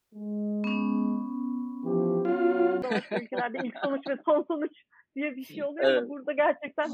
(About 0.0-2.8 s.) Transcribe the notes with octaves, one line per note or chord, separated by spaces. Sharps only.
G#3
B3 C#4
E3 F3 G4
F#3 F4